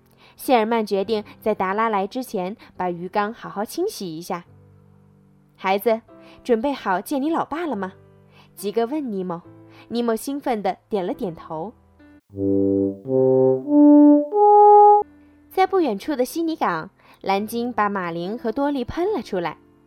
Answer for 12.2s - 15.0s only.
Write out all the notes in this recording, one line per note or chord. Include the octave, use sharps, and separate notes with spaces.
G2
C3
D4
G#4